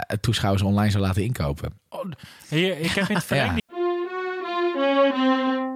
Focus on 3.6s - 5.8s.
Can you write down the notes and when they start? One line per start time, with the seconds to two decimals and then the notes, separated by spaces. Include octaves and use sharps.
3.72 F4
4.07 F#4
4.42 F4
4.77 C#4
5.13 C4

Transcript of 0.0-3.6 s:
toeschouwers online zou laten inkopen. Hier, ik heb in het verlengde Ja.